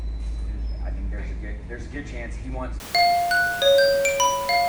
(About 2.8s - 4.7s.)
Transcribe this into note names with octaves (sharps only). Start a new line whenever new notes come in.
F5
F#6
C#5
G6
D7
B5
F5